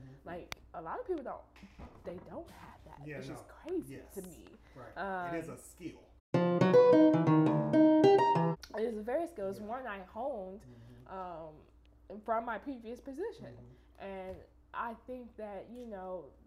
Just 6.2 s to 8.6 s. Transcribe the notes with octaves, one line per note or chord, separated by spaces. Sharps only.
F3
F#3
B4
D#4
E3
D#3
D2
D#4
G4
A#5
E3